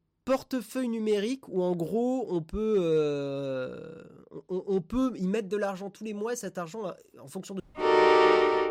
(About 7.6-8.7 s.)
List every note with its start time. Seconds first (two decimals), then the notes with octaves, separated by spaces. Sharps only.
7.79 D#4 F#4 G4 A4 A#4 D5